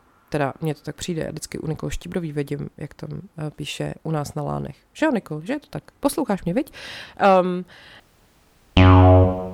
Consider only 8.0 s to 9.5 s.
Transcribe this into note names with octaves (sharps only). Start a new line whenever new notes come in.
F#2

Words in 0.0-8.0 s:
Teda mně to tak přijde, já vždycky u Nikol Štíbrový vidím, jak tam uh, píše u nás na lánech. Že jo, Nikol, že je to tak? Posloucháš mě, viď? Um,